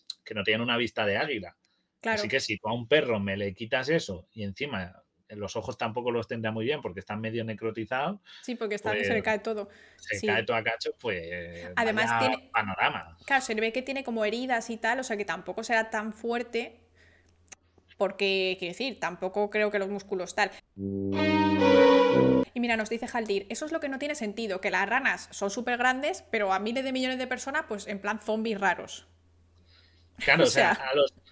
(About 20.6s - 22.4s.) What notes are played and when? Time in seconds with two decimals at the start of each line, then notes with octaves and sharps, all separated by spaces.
20.78 G2
21.16 D#4
21.60 C#4 A#4 B4
22.12 C2